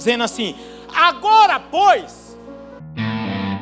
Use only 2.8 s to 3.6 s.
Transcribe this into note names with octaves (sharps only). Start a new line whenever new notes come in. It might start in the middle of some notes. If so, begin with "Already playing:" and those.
Already playing: D#2
A2 A#3
G2 C4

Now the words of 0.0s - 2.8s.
dizendo assim: Agora, pois,